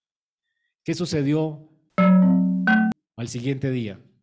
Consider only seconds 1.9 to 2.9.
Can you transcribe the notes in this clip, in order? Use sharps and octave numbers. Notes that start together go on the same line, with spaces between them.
F#3
C4
A3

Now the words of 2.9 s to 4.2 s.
al siguiente día?